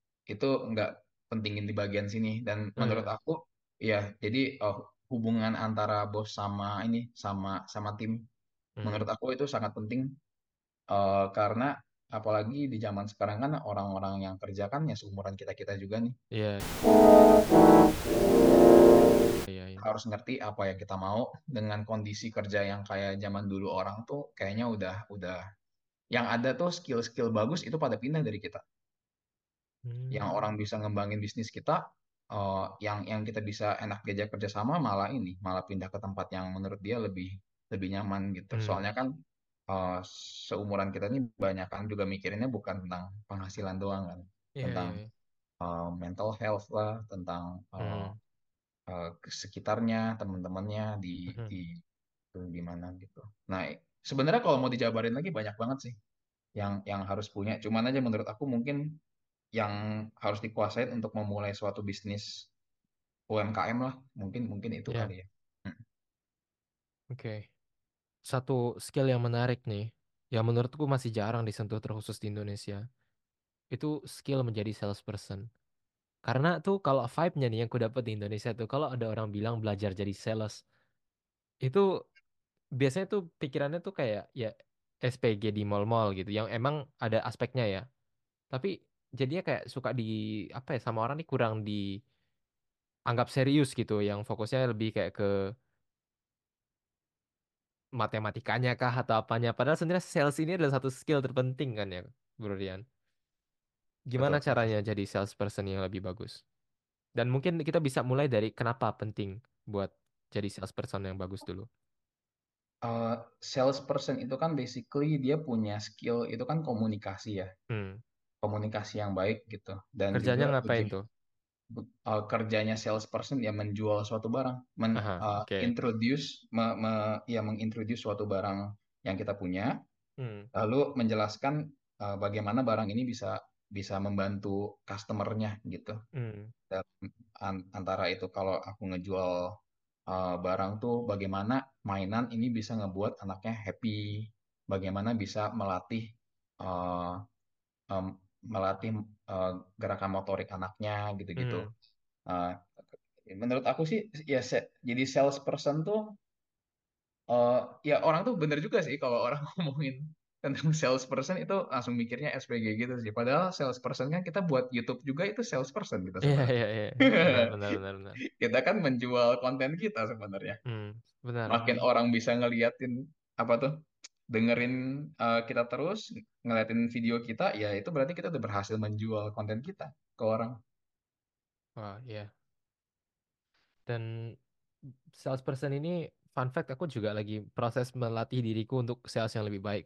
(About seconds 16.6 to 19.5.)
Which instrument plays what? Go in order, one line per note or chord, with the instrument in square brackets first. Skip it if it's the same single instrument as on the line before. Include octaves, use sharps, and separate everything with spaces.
[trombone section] G#3 A3 B3 D#4
B1 D#3 E3 F#3 G3 A3
C2 F2 A#2